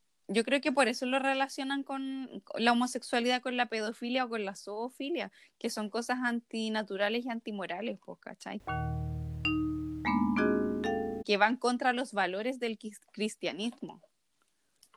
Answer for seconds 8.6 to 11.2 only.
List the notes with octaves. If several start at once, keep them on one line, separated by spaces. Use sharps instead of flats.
D#2 A#2 D#3
D#4
G#3 A#3 B3 D4
C4 D4 F4 F#4 G#4 D#5
A4 F5 G5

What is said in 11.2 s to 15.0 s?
Que van contra los valores del cristianismo.